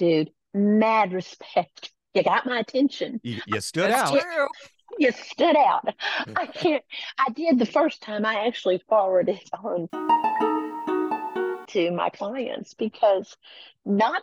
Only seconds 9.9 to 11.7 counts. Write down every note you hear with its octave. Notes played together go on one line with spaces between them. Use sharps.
D#4 F#4
A#5
A5
D#4 A4 A#5
D#4 F#4
A5
F#4 A#4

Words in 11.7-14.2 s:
to my clients because not